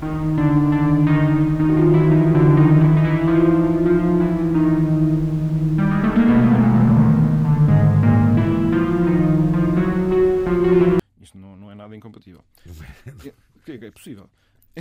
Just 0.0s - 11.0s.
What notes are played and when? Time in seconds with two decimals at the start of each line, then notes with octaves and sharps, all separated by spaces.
0.02 D#3 D#4
0.38 D3 D4
0.72 D3 D4
1.07 D#3 D#4
1.59 D#3 D#4
1.69 F#4
1.76 F3 F4
1.94 E3 E4
2.05 E4
2.11 D#3 D#4
2.34 D3 D4
2.57 D#3 D#4
2.81 E3 E4
2.97 D#4
3.04 E3 E4
3.27 F3 F4
3.85 F3 F4
4.20 E3 E4
4.54 D#3 D#4
5.78 G3
5.91 G#3
6.04 A3
6.15 A#3
6.28 B2 B3
6.44 A3
6.51 A#2 A#3
6.75 E2 E3
6.87 D3
6.98 D#3
7.21 D#3
7.45 D3
7.68 G#2 G#3
8.03 A#2 A#3
8.37 E3 E4
8.72 F3 F4
9.07 D#3 D#4
9.53 F3 F4
9.76 F#3 F#4
10.11 F#3 F#4
10.46 F3 F4
10.64 F#4
10.72 F4
10.81 E3 E4